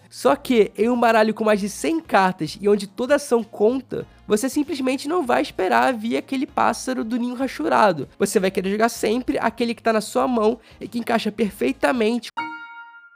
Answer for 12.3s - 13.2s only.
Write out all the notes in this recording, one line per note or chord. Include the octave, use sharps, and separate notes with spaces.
A#5 F6 C#7